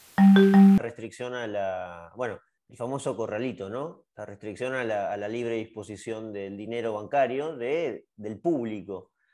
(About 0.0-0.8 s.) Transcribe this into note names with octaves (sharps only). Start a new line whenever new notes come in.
G3
G4
G3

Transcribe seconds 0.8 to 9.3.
restricción a la, bueno, el famoso corralito, ¿no? La restricción a la, libre disposición del dinero bancario del público.